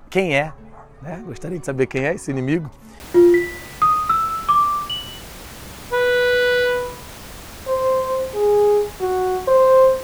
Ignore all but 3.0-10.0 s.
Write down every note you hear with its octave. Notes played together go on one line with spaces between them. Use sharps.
F4
B6
D#6
E6
D6
F#7
B4
C5
G#4
F#4
C5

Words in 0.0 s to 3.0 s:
quem é. Né? Gostaria de saber quem é esse inimigo.